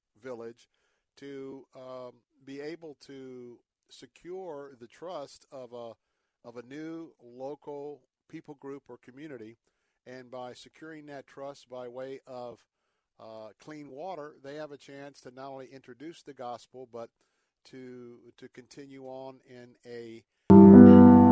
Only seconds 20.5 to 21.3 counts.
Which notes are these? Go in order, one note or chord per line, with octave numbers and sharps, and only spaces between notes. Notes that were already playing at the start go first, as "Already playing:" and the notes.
Already playing: G2 E3
B3